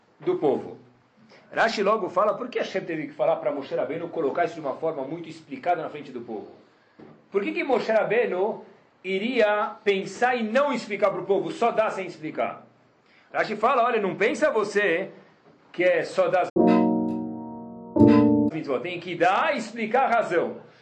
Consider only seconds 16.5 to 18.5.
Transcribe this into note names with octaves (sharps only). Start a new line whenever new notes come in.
F#3 A#3 D#4
A#2 A3 D4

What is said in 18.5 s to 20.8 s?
mitzvot, tem que dar e explicar a razão.